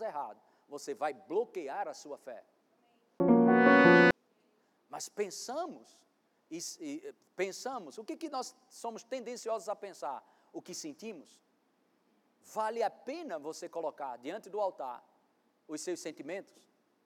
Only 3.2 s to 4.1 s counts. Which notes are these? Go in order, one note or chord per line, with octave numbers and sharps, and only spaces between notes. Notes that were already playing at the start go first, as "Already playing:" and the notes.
Already playing: F3 C#4 F#4
A#3
B3 F#4
C#4
F3